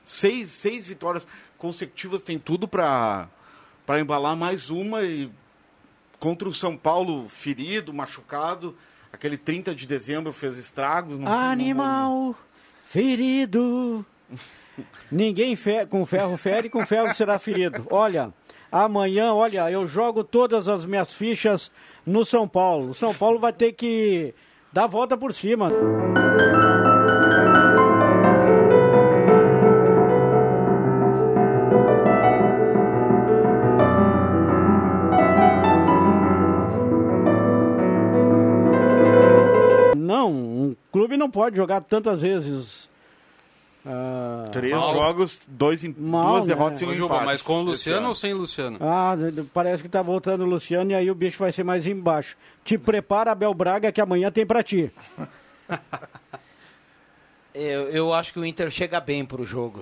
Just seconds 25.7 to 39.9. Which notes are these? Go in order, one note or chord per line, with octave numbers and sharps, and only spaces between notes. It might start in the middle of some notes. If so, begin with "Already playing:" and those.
Already playing: A3 C4
A2
F#3
C4 F#6
A3
G6
A2 E6
F#6
F#3
C4 E6
A3
F#6
A2 F#6
G6
F#3
E6
C4 F#6
A3
C6
A2
D5
F#3
C2 C5
F#3
A4
C2
A4
B4
C3
C2 B4
F#3
C2 A4
C3
C2 A4
F#3
A4
C2
B4
C3
C2 A4
F#3
C2
C3
C2
A3
C2
B2
C2 B4
A3 D5
C2 E5
B2 F#5
C2
A3
C2
B2
C2
A3
C2
B2
F#2 D5
G3
F#2
E3
F#2
G3
F#2
E3
F#5
F#2 E5
G3 G5
F#5
F#2
A5
E3
F#2 B5
G3
F#2
E3
A2
B3
A2
F#3
A2 D5
B3
A2
F#3
A2
B3
A2
F#3
A2 B4
C5
B3 B4
C5
A2 B4
C5
B4
F#3 C5
B4
C4 C5
B4
A3 C5
B4
C5
B4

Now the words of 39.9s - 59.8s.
Não, um clube não pode jogar tantas vezes. ah, Três Mal. jogos, dois em, Mal, duas né? derrotas e um empate. mas com o Luciano ano. ou sem Luciano? Ah, parece que tá voltando o Luciano e aí o bicho vai ser mais embaixo. Te prepara, Abel Braga, que amanhã tem pra ti. Eu, eu acho que o Inter chega bem pro jogo.